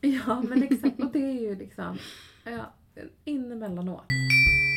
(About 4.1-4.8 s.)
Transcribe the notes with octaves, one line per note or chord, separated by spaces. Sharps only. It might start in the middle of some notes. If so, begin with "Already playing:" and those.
Already playing: C3 B6
D7
C#3